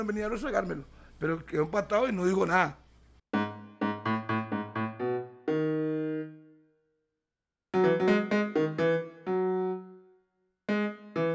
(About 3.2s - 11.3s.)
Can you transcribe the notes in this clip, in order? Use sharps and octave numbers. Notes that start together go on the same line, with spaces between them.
G#2
G#2
A2
A2
G#2
A2
B2
D#3
F#3
E3
F#3
G#3
G#3
D#3
E3
F#3
G#3
E3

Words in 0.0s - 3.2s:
en venir a resolvérmelo. Pero quedó empatado y no dijo nada.